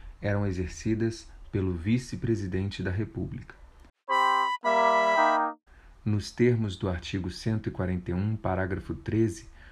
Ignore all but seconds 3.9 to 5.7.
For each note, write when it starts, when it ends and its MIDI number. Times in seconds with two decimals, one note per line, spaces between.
4.09 4.45 60
4.09 4.45 67
4.09 4.45 72
4.09 4.55 83
4.65 5.14 55
4.65 5.14 58
4.65 5.36 76
4.65 5.35 83
5.16 5.48 58
5.16 5.48 63
5.16 5.48 79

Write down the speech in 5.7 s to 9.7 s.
nos termos do artigo 141, parágrafo 13,